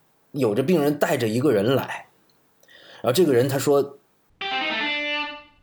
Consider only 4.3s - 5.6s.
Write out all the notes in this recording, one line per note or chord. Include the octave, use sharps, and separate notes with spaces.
G4
C4
D#4
A3
D4